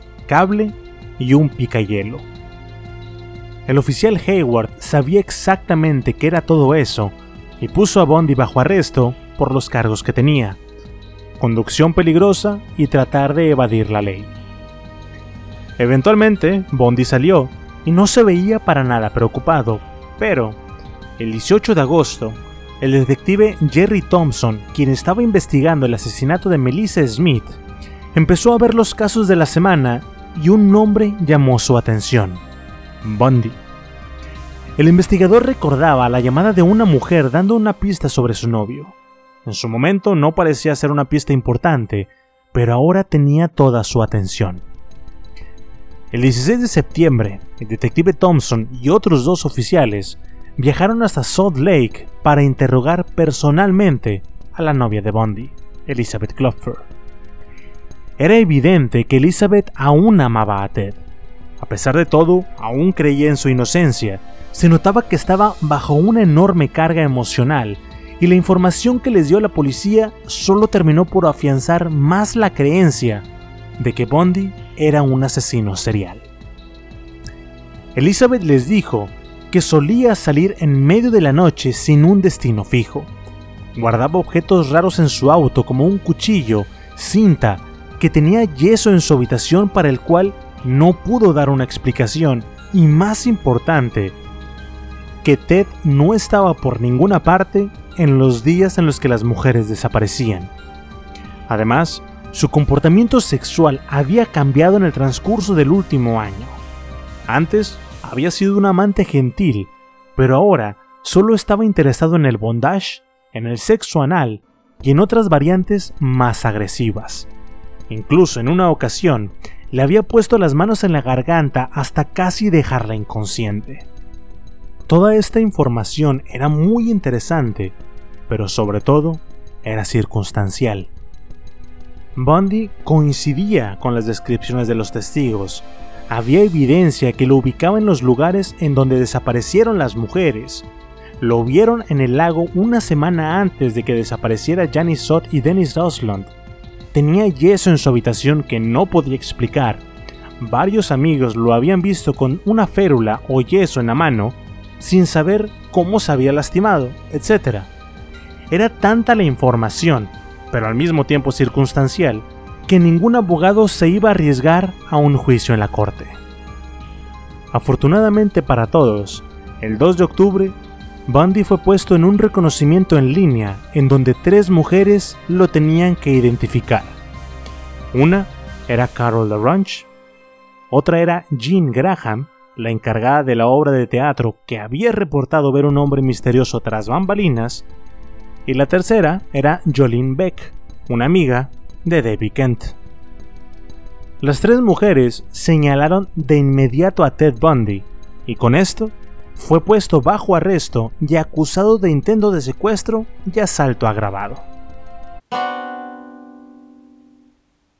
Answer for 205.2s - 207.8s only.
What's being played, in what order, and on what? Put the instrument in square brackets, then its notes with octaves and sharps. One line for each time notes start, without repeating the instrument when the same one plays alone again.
[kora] B3 C4 D4 F#4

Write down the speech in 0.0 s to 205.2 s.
cable y un picayelo. El oficial Hayward sabía exactamente qué era todo eso y puso a Bondi bajo arresto por los cargos que tenía, conducción peligrosa y tratar de evadir la ley. Eventualmente, Bondi salió y no se veía para nada preocupado, pero el 18 de agosto, el detective Jerry Thompson, quien estaba investigando el asesinato de Melissa Smith, empezó a ver los casos de la semana y un nombre llamó su atención, Bondi. El investigador recordaba la llamada de una mujer dando una pista sobre su novio. En su momento no parecía ser una pista importante, pero ahora tenía toda su atención. El 16 de septiembre, el detective Thompson y otros dos oficiales viajaron hasta Salt Lake para interrogar personalmente a la novia de Bondi, Elizabeth Klopfer. Era evidente que Elizabeth aún amaba a Ted. A pesar de todo, aún creía en su inocencia. Se notaba que estaba bajo una enorme carga emocional y la información que les dio la policía solo terminó por afianzar más la creencia de que Bondi era un asesino serial. Elizabeth les dijo que solía salir en medio de la noche sin un destino fijo. Guardaba objetos raros en su auto como un cuchillo, cinta, que tenía yeso en su habitación para el cual no pudo dar una explicación y más importante, que Ted no estaba por ninguna parte en los días en los que las mujeres desaparecían. Además, su comportamiento sexual había cambiado en el transcurso del último año. Antes había sido un amante gentil, pero ahora solo estaba interesado en el bondage, en el sexo anal y en otras variantes más agresivas. Incluso en una ocasión le había puesto las manos en la garganta hasta casi dejarla inconsciente. Toda esta información era muy interesante, pero sobre todo era circunstancial. Bundy coincidía con las descripciones de los testigos. Había evidencia que lo ubicaba en los lugares en donde desaparecieron las mujeres. Lo vieron en el lago una semana antes de que desapareciera Janice Sott y Dennis Rosland. Tenía yeso en su habitación que no podía explicar. Varios amigos lo habían visto con una férula o yeso en la mano, sin saber cómo se había lastimado, etc. Era tanta la información pero al mismo tiempo circunstancial, que ningún abogado se iba a arriesgar a un juicio en la corte. Afortunadamente para todos, el 2 de octubre, Bundy fue puesto en un reconocimiento en línea en donde tres mujeres lo tenían que identificar. Una era Carol LaRange, otra era Jean Graham, la encargada de la obra de teatro que había reportado ver un hombre misterioso tras bambalinas, y la tercera era Jolene Beck, una amiga de Debbie Kent. Las tres mujeres señalaron de inmediato a Ted Bundy, y con esto fue puesto bajo arresto y acusado de intento de secuestro y asalto agravado.